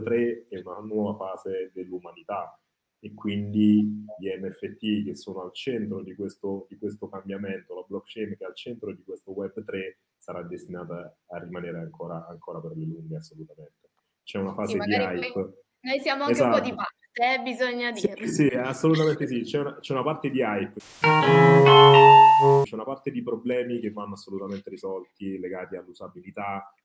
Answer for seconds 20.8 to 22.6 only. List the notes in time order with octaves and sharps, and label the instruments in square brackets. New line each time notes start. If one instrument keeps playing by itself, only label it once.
[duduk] D#3 [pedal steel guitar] A#4
[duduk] C#3 [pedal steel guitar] E3 C4 C#4
[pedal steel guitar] F#4 A4 C6
A5 A#5
[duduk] C#3